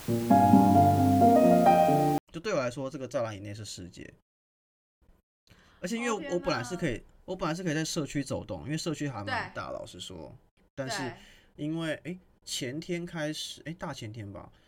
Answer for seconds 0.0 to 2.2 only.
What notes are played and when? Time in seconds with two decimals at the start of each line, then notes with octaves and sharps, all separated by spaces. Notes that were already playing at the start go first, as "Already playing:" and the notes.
0.08 A#2
0.30 G2 F5 G#5
0.53 G2
0.75 D3 F5
0.98 C4
1.21 A#3 F5
1.36 D#5
1.43 F3
1.51 F5
1.65 F3 D#5 G5
1.88 D3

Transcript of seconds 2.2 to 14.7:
就对我来说，这个栅栏以内是世界。而且因为我,、本来是可以，我本来是可以在社区走动，因为社区还蛮对大，老实说。但是因为哎、前天开始，哎、大前天吧，